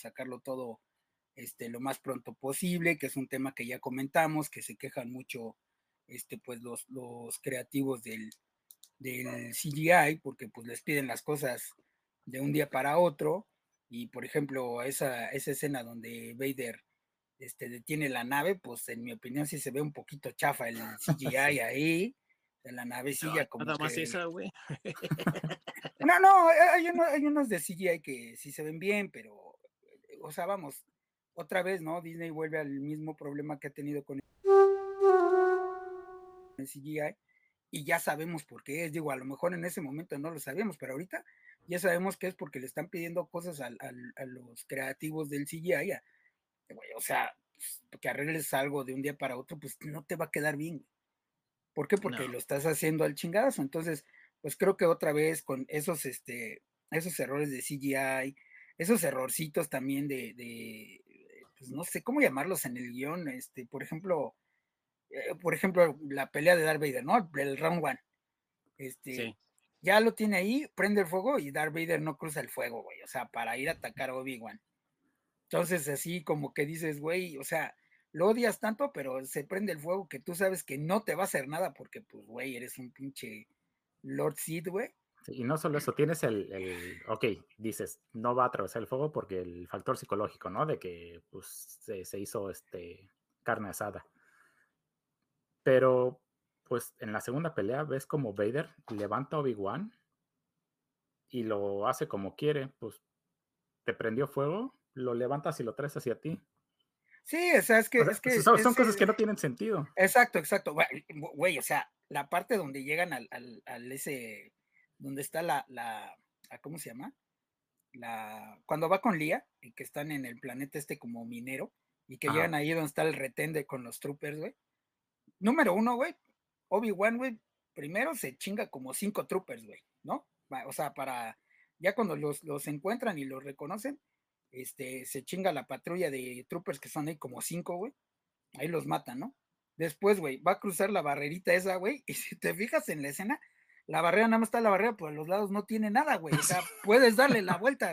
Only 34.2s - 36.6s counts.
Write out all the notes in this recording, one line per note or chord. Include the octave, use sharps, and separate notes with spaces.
G4
G4
F#4
F4
F#4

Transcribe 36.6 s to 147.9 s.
el CGI y ya sabemos por qué es. Digo, a lo mejor en ese momento no lo sabíamos, pero ahorita ya sabemos que es porque le están pidiendo cosas al- a, los creativos del CGI. a- güey, o sea, pues, que arregles algo de un día para otro, pues no te va a quedar bien. ¿Por qué? Porque No. lo estás haciendo al chingadazo. Entonces, pues creo que otra vez con esos, este, esos errores de CGI, esos errorcitos también de, de, pues no sé cómo llamarlos en el guion, este, por ejemplo, eh, por ejemplo, la pelea de Darth Vader, ¿no? El round one. Este, Sí. ya lo tiene ahí, prende el fuego y Darth Vader no cruza el fuego, güey, o sea, para ir a atacar a Obi-Wan. Entonces, así como que dices, güey, o sea, lo odias tanto, pero se prende el fuego que tú sabes que no te va a hacer nada porque, pues, güey, eres un pinche Lord Sid, güey. Sí, y no solo eso, tienes el, el- ok, dices, no va a atravesar el fuego porque el factor psicológico, ¿no? De que pues, se, se hizo este, carne asada. Pero, pues en la segunda pelea ves como Vader levanta a Obi-Wan y lo hace como quiere, pues te prendió fuego, lo levantas y lo traes hacia ti. Sí, o sea, es que... O sea, es que son, son es- cosas que no tienen sentido. Exacto, exacto. Güey, o sea, la parte donde llegan al, al, al ese, donde está la, la, la- ¿cómo se llama? La, cuando va con Lía, y que están en el planeta este como minero, y que llegan ahí donde está el retén de con los troopers, güey. Número uno, güey, Obi-Wan, güey, primero se chinga como cinco troopers, güey, ¿no? O sea, para, ya cuando los, los encuentran y los reconocen, este, se chinga la patrulla de troopers que son ahí como cinco, güey. Ahí los matan, ¿no? Después, güey, va a cruzar la barrerita esa, güey, y si te fijas en la escena, la barrera nada más está la barrera, a los lados no tiene nada, güey. O sea, puedes darle la vuelta,